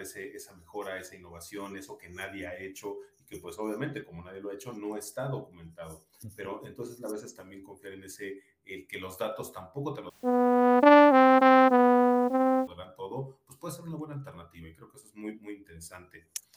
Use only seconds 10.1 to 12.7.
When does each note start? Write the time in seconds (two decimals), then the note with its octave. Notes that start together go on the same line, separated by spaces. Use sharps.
10.24 B3
10.82 D4
11.12 C4
11.41 C4
11.71 B3
12.30 C4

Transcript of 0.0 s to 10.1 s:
ese, esa mejora, esa innovación, eso que nadie ha hecho y que pues obviamente como nadie lo ha hecho no está documentado. Pero entonces a veces también confiar en ese, el que los datos tampoco te lo